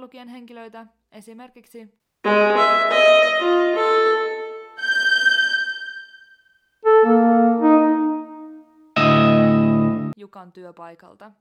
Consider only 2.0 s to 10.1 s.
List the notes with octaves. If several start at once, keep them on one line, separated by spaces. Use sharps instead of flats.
G#3
E5
D#5
F4
A4
G6
A4
A#3
D#4
D2 A2 D#5 E5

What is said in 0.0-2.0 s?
lukien henkilöitä esimerkiksi